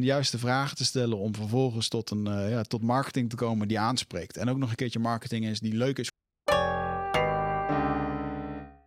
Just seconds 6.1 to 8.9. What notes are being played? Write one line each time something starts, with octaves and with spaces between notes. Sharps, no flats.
F1 G4 C#5 D5 G#5 A6
G#1 B2 C7 F7
C#2 D3